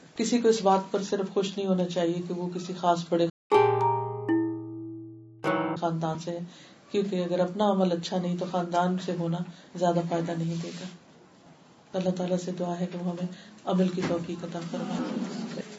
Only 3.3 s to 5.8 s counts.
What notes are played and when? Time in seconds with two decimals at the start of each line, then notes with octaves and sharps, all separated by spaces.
3.52 A#2 G#3 G4 G#4 A5
3.81 A#5
4.29 E4
5.44 D#3 E3 F#3